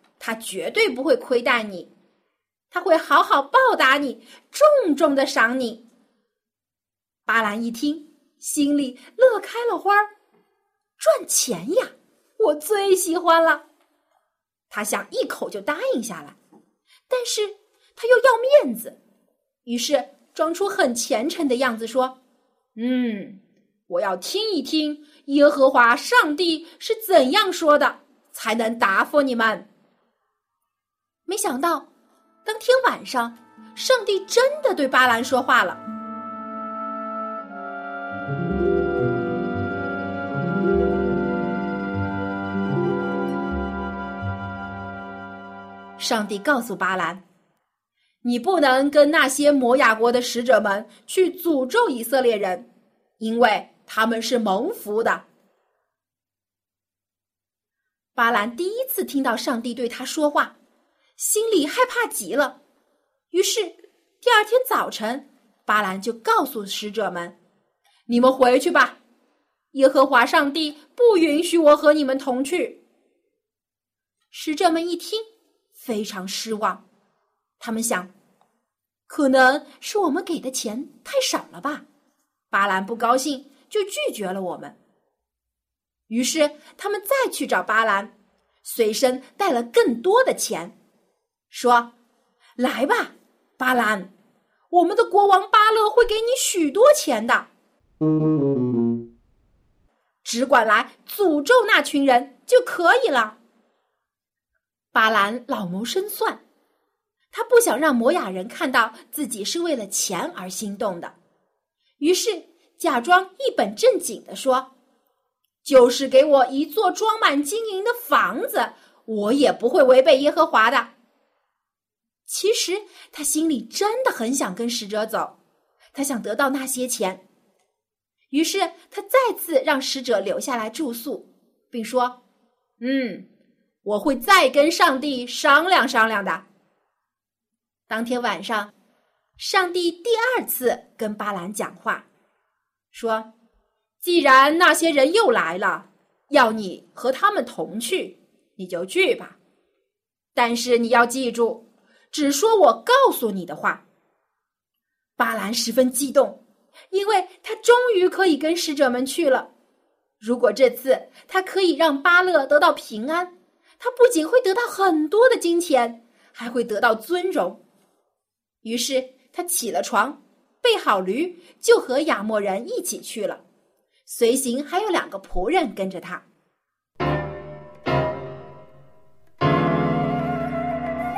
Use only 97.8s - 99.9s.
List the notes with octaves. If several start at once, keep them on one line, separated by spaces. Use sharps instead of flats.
D#3
D#3
C#3
B2
A#2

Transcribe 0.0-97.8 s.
他绝对不会亏待你。”他会好好报答你，重重的赏你。巴兰一听，心里乐开了花儿，赚钱呀，我最喜欢了。他想一口就答应下来，但是他又要面子，于是装出很虔诚的样子说：“嗯，我要听一听耶和华上帝是怎样说的，才能答复你们。”没想到。当天晚上上帝真的对巴兰说话了。上帝告诉巴兰你不能跟那些摩亚国的使者们去诅咒以色列人因为他们是蒙福的。巴兰第一次听到上帝对他说话心里害怕极了。于是第二天早晨，巴兰就告诉使者们：“你们回去吧，耶和华上帝不允许我和你们同去。”使者们一听，非常失望。他们想，可能是我们给的钱太少了吧？巴兰不高兴，就拒绝了我们。于是他们再去找巴兰，随身带了更多的钱，说：“来吧，巴兰，我们的国王巴勒会给你许多钱的，